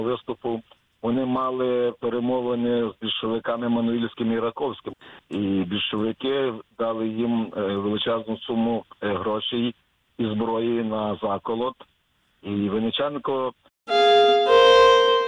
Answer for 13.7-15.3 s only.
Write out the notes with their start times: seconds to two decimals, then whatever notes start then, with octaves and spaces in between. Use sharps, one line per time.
13.90 G#4 F5
14.48 A#4 C5